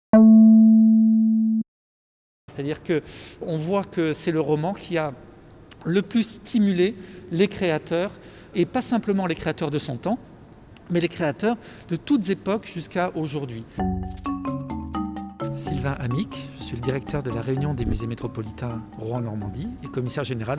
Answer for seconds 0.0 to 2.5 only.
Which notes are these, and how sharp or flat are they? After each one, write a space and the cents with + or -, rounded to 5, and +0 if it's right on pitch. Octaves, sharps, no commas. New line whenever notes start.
A3 +10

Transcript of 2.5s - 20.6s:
C'est-à-dire qu'on voit que c'est le roman qui a le plus stimulé les créateurs, et pas simplement les créateurs de son temps, mais les créateurs de toutes époques jusqu'à aujourd'hui. Sylvain Amic, suis le directeur de la réunion des musées métropolitains Rouen-Normandie et commissaire général